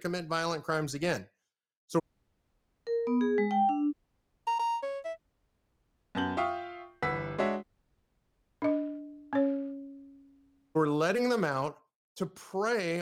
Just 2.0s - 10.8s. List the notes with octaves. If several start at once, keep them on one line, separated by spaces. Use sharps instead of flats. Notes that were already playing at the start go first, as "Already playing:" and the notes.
A#4
B3
G#4
G#3
G5
D4
A#5
A#5
C#5
E5
F#2 B3 A5 G6 F#7
F4 E5 F5 G5 C#6 D#6
G1 E3 B4 F#5 E6 B6
G#3 D4 F#4 C#5 E5
D4 D#5
C#4 C#5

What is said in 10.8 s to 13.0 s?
we're letting them out to prey